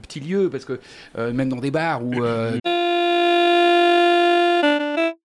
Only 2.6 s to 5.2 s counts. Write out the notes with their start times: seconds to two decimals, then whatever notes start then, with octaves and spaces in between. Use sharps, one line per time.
2.66 F4
4.63 D4
4.79 D4
4.97 E4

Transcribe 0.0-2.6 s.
petits lieux, parce que euh, même dans des bars où euh, Mm.